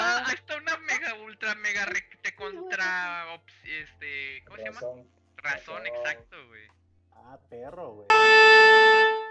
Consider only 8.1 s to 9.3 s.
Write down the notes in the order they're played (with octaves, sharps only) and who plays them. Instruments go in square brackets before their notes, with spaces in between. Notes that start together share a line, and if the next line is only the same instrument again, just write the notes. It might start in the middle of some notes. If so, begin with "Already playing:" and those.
Already playing: [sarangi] A4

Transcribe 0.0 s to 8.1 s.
está, ahí está una mega, ultra, mega recte contra, ops- este, ¿cómo se llama? Razón. Exacto, güey. Ah, perro, güey.